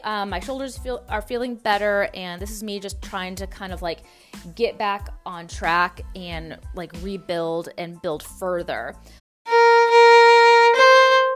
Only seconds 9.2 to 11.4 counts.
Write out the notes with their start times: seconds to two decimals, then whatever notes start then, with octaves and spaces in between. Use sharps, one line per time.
9.47 A#4
9.90 A#4
10.75 C5